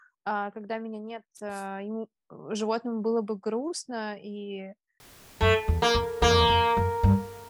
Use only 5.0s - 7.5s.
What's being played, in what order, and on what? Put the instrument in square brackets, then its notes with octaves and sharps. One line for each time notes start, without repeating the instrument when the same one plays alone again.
[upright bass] F#2 [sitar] A3
[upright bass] E2
[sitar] A#3
[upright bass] F2
[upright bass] E2 [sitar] A#3
[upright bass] F2
E2
F2
F#2
G2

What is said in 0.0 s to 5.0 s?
а когда меня нет, э, ему, животному было бы грустно и, я